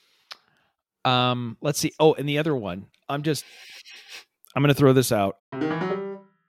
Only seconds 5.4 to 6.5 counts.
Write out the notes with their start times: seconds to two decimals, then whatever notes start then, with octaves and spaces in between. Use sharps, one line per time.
5.52 C3
5.61 D#3
5.71 E3
5.81 F#3
5.90 G3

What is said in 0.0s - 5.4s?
Um, let's see. Oh, and the other one. I'm just I'm going to throw this out.